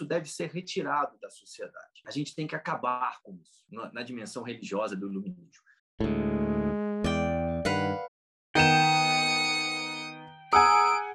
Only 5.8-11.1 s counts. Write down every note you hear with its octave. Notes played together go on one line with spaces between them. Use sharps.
D2 A2 G#3
E2 D5 G5
G2 D#3 B4 F5 F#5
D#3 B3 G5 D#6 C#7 E7
G#4 F#5 G#5 A#5 D#6 E6 D7